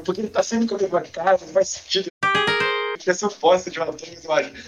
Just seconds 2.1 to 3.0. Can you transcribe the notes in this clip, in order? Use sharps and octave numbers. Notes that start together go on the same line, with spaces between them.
G4
G#4
A#4
C5